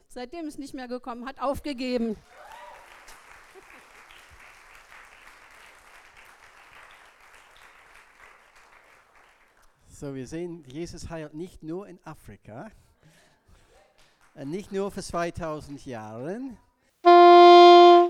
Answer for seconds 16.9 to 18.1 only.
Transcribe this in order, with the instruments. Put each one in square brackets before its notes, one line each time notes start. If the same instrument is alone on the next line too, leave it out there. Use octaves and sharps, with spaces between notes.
[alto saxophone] F4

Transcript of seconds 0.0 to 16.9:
Seitdem ist nicht mehr gekommen, hat aufgegeben. So, wir sehen, Jesus heilt nicht nur in Afrika, äh, nicht nur für 2000 Jahre,